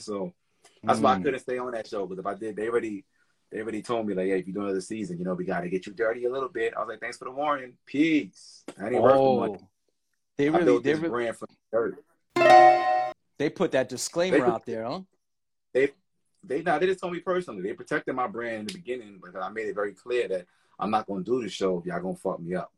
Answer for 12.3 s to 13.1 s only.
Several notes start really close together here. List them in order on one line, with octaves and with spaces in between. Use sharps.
F4 E5 D#5 F#5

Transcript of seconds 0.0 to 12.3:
So that's why I Mm. couldn't stay on that show. Because if I did, they already they already told me like, hey, if you do another season, you know, we got to get you dirty a little bit. I was like, thanks for the warning. Peace. I ain't worth the money. Oh, they really, built they this really, brand from dirt.